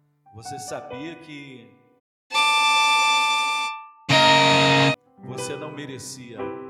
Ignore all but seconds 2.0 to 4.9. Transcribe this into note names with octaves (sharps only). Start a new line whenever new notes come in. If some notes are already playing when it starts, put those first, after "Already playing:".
A5 D6
C#3 A#4 D#5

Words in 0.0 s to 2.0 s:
Você sabia que